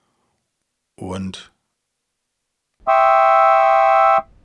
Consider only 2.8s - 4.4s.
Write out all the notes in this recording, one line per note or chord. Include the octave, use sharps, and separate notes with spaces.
E5 G5 C6 C#6 D#6 E6